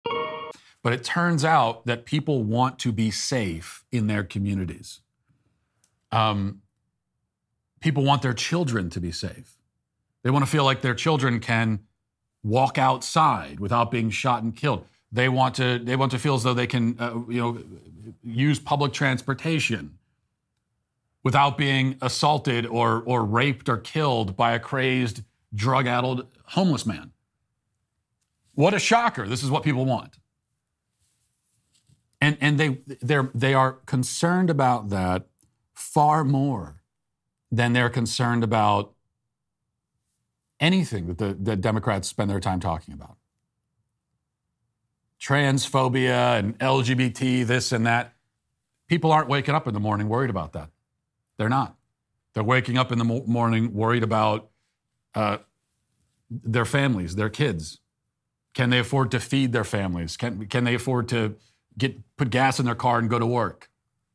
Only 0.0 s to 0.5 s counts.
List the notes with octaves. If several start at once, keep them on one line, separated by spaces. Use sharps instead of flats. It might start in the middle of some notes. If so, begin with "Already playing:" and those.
A#4 D#5 C#6